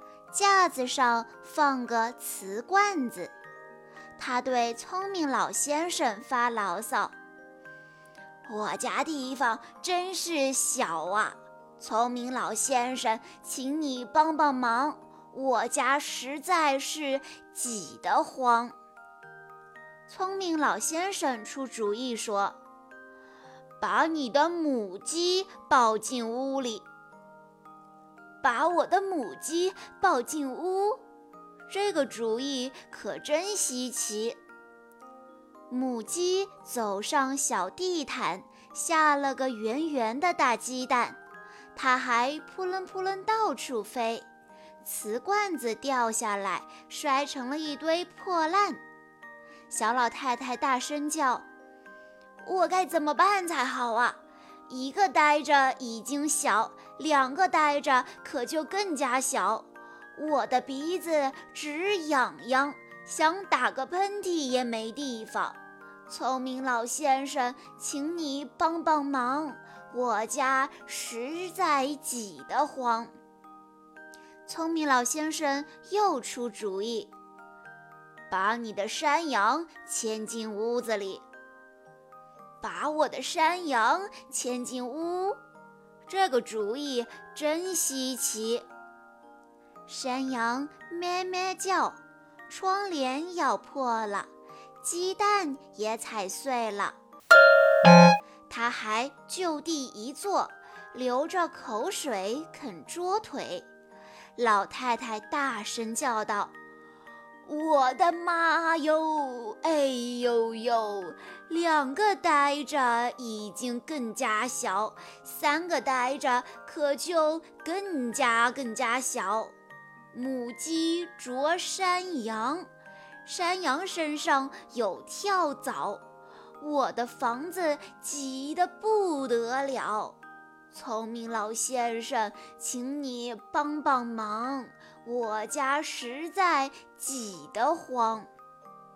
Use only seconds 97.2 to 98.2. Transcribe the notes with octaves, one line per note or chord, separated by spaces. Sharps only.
C#5 D#5 E5 F6
F3 G#5